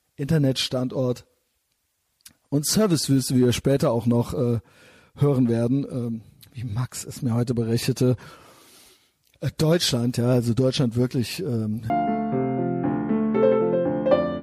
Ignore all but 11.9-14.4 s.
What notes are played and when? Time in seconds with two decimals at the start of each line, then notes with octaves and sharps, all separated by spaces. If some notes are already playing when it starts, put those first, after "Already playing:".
Already playing: D2 F3 F5
12.07 A3
12.32 C3
12.58 F3
12.83 D2
13.09 A3
13.34 C3 A4
13.43 C5
13.52 A4
13.60 F3
13.73 C5
13.85 D2
14.06 C5
14.11 F2 D5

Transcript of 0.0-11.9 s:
Internetstandort und Servicewüste, wie wir später auch noch äh, hören werden, ähm, wie Max es mir heute berichtete. Äh, Deutschland, ja, also Deutschland wirklich, ähm,